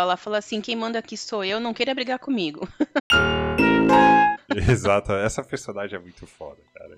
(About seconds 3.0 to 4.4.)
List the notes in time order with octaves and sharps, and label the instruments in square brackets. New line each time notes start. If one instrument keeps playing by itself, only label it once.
[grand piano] D#1 F6 F7
[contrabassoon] A1 [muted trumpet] A#4 [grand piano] E7
[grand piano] C5 A#5 [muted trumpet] G#5